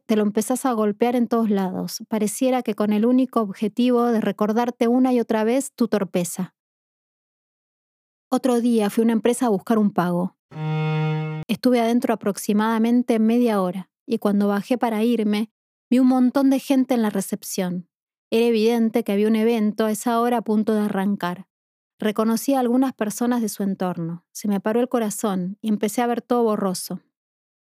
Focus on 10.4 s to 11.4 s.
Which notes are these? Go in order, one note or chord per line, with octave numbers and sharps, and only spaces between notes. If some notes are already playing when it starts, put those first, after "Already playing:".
D#3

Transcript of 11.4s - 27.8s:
Estuve adentro aproximadamente media hora y cuando bajé para irme, Vi un montón de gente en la recepción. Era evidente que había un evento a esa hora a punto de arrancar. Reconocí a algunas personas de su entorno. Se me paró el corazón y empecé a ver todo borroso.